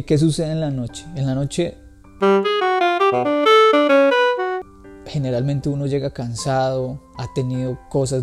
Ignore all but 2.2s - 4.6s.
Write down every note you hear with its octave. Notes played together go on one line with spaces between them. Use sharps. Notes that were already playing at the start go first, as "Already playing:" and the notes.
G3
G#4
F#4
F4
G4
B2
D4
A4
D4
C#4
B4
F#4